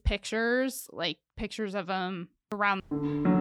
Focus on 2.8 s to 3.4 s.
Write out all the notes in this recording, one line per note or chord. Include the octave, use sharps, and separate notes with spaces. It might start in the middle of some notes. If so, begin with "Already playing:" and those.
D3
F#3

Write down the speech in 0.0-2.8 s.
pictures, like pictures of him around